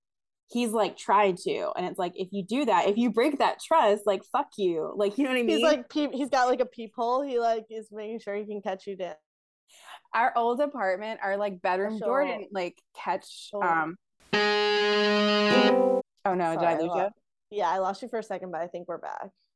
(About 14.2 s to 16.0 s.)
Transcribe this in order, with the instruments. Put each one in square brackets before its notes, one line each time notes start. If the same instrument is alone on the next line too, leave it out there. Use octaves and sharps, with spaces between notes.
[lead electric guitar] G#3 G#4
[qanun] G3 B3 C4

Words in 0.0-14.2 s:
he's like tried to and it's like if you do that if you break that trust like fuck you like you know what i mean he's like peep, he's got like a peephole he like is making sure he can catch you down our old apartment our like bedroom door didn't like catch um